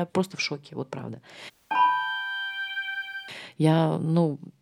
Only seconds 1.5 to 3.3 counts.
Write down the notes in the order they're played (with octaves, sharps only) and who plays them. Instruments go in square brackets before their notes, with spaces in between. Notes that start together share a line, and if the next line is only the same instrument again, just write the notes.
[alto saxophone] G5 [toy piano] A5 B5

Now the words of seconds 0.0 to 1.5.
просто в шоке, вот правда.